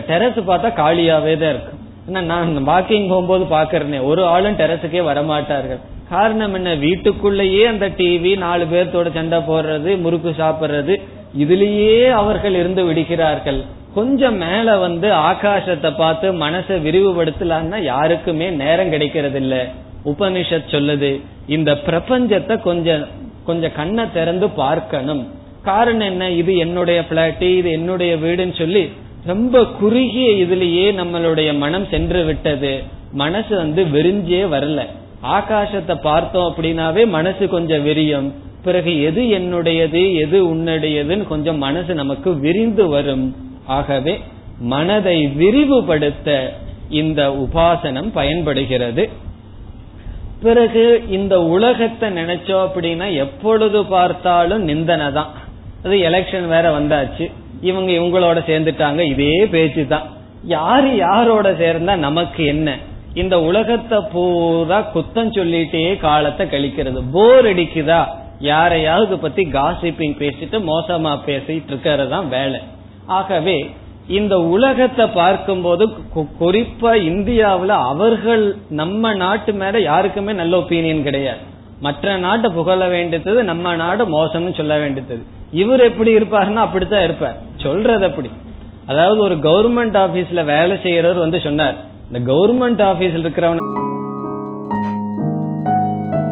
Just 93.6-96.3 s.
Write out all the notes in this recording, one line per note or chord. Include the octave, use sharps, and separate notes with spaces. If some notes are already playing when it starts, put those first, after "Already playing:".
Already playing: C#3 G#3 D#4 C#6 D#6
C#3 B5
G#3 D#4
G#2 A#5
D#3 A#3 D#4
G#2 F#5
D#3 A#3 E5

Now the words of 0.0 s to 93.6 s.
டெரஸ் பார்த்தா காலியாவே தான் இருக்கும். நான் வாக்கிங் போகும்போது பாக்குறேனே ஒரு ஆளும் டெரஸுக்கே வரமாட்டார்கள். காரணம் என்ன? வீட்டுக்குள்ளேயே அந்த டிவி நாலு பேர்த்தோட சண்டை போடுறது முறுக்கு சாப்பிடுறது இதுலயே அவர்கள் இருந்து விடுகிறார்கள். கொஞ்சம் மேல வந்து ஆகாசத்தை பார்த்து மனசை விரிவுபடுத்தலான்னா யாருக்குமே நேரம் கிடைக்கிறது இல்ல உபனிஷத் சொல்லுது இந்த பிரபஞ்சத்தை கொஞ்சம் கொஞ்சம் கண்ணை திறந்து பார்க்கணும். காரணம் என்ன? இது என்னுடைய பிளாட்டு இது என்னுடைய வீடுன்னு சொல்லி ரொம்ப குறுகிய இதுலயே நம்மளுடைய மனம் சென்று விட்டது. மனசு வந்து விரிஞ்சே வரல. ஆகாசத்தை பார்த்தோம் அப்படின்னாவே மனசு கொஞ்சம் விரியும். பிறகு எது என்னுடையது எது உன்னுடையதுன்னு கொஞ்சம் மனசு நமக்கு விரிந்து வரும். ஆகவே மனதை விரிவுபடுத்த இந்த உபாசனம் பயன்படுகிறது. பிறகு இந்த உலகத்தை நினைச்சோம் அப்படின்னா எப்பொழுது பார்த்தாலும் நிந்தனை தான். அது எலெக்ஷன் வேற வந்தாச்சு. இவங்க இவங்களோட சேர்ந்துட்டாங்க. இதே பேச்சு தான் யாரு யாரோட சேர்ந்தா நமக்கு என்ன? இந்த உலகத்தை பூரா குத்தம் சொல்லிட்டே காலத்தை கழிக்கிறது. போர் அடிக்குதா? யாரையாவது பத்தி காசிப்பிங் பேசிட்டு மோசமா பேசிட்டு இருக்கிறது தான் வேலை. ஆகவே இந்த உலகத்தை பார்க்கும்போது குறிப்பா இந்தியாவில் அவர்கள் நம்ம நாட்டு மேல யாருக்குமே நல்ல ஒப்பீனியன் கிடையாது. மற்ற நாட்டை புகழ வேண்டியது நம்ம நாடு மோசம்னு சொல்ல வேண்டியது. இவர் எப்படி இருப்பாருன்னா அப்படித்தான் இருப்பார். சொல்றது அப்படி. அதாவது ஒரு கவர்மெண்ட் ஆபீஸ்ல வேலை செய்யறவர் வந்து சொன்னார். இந்த கவர்மெண்ட் ஆபீஸ்ல இருக்கிறவன்